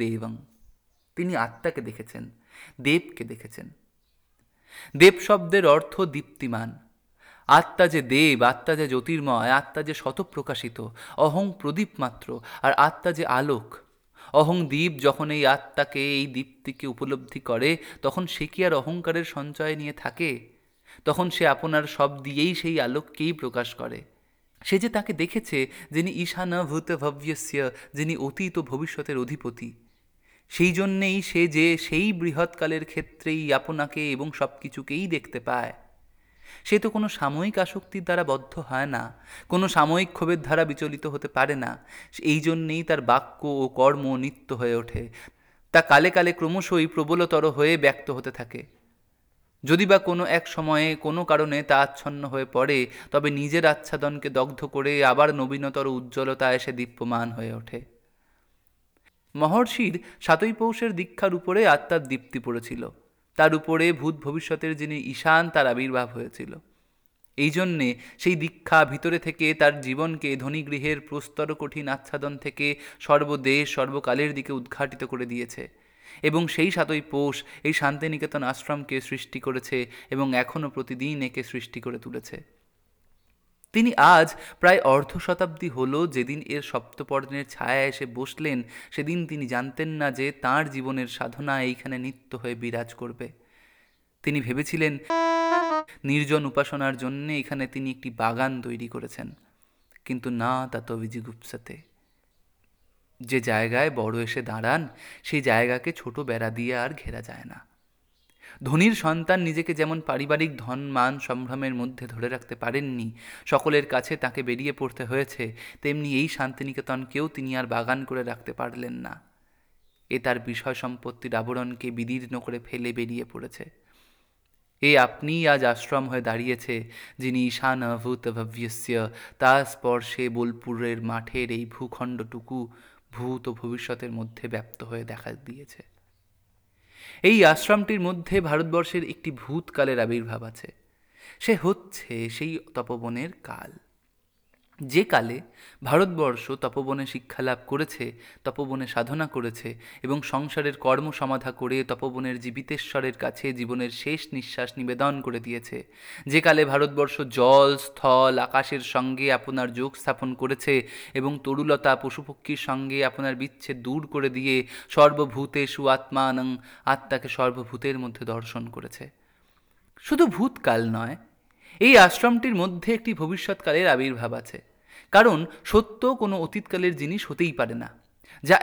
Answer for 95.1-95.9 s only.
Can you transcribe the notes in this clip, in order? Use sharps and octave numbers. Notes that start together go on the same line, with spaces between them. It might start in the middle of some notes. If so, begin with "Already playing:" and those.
Already playing: E4
F4
E4
D#4